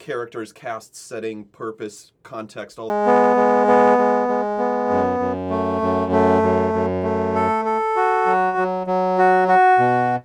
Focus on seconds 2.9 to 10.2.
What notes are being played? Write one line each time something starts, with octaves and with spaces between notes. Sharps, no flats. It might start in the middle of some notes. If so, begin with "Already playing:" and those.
Already playing: G#3
B3
G#3
B3
G#3
G#3
B3
F#2
F#2
A3
F#2
A3
F#2
F#2
A3
A4
A4
F#4
F#3
F#3
F#3
F#4
F#4
B2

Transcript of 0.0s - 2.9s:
characters, cast, setting, purpose, context, all